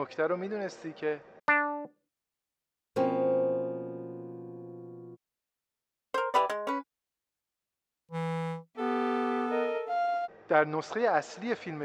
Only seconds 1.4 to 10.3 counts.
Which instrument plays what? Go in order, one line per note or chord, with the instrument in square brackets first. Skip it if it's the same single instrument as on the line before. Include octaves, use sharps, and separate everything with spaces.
[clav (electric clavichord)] D4
[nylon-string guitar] B2 F3 A#3 C4 C#4
[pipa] A#4 C5
E3 G4 B4 D5
G#3
C#4 B4
[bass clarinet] E3
[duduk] B3 [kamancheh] G4 [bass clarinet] A4
[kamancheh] A#4 D#5
F5